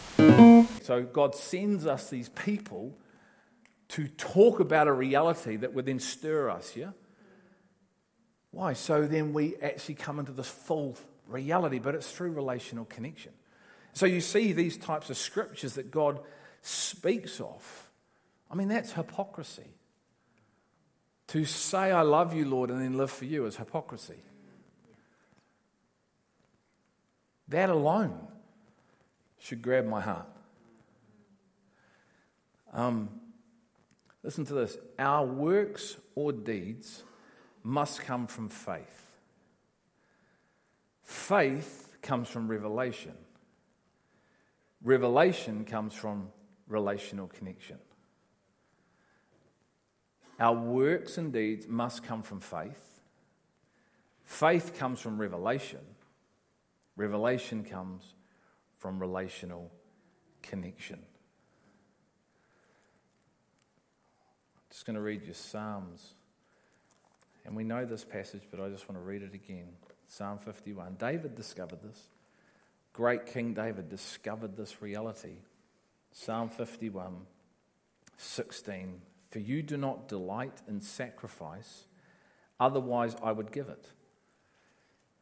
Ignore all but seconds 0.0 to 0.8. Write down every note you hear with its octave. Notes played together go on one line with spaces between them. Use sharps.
D#3
B2
A#3